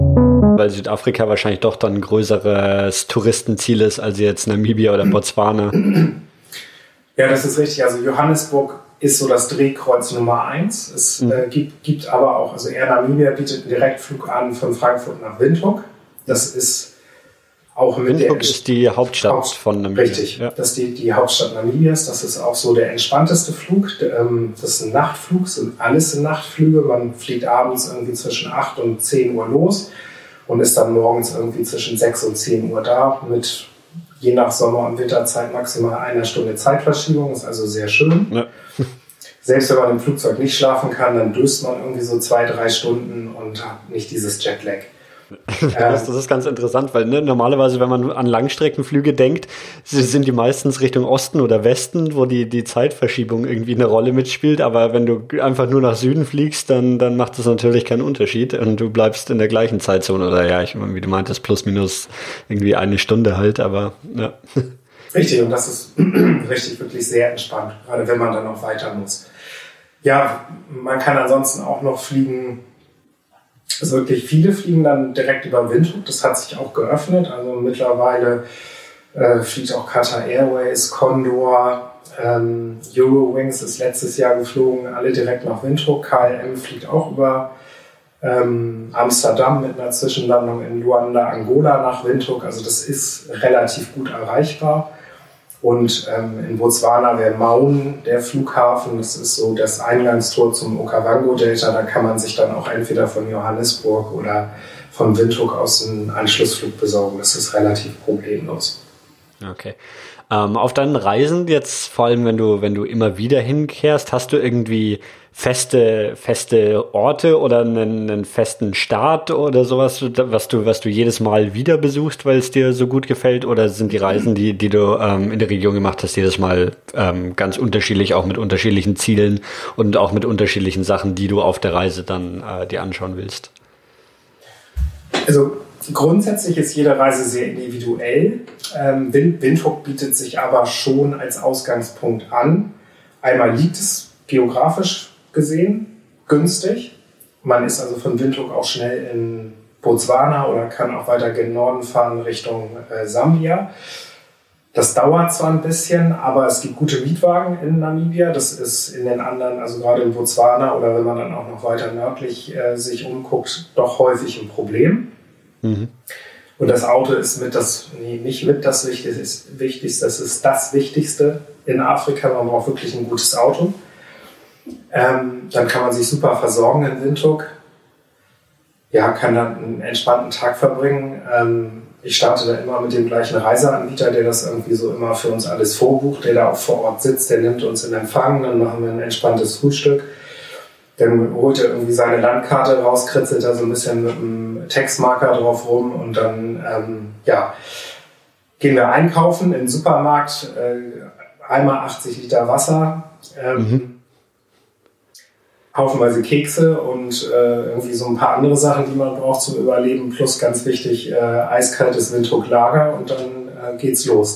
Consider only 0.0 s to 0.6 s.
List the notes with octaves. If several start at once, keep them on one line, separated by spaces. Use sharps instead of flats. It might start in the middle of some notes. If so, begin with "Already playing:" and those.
Already playing: E2 C#3
B3
G#3